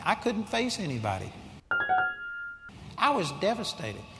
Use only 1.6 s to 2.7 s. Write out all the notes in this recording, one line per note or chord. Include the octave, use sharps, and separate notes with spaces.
F6
G#6
F#5
F6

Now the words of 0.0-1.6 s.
I couldn't face anybody.